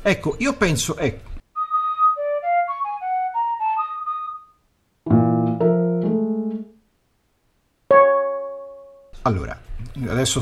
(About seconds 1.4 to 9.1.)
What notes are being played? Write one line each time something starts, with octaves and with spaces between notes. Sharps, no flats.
D#6
D#6
D5
F5
C#6
G#5
F#5
A#5
A5
D#6
D#6
A#2 E3
F3 A#4 E5
G#3 A3
C#5